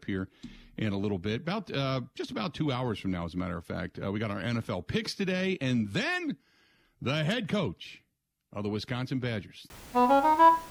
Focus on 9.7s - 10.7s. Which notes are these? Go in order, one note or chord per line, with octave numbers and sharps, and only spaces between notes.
B3
C#4
D#4
E4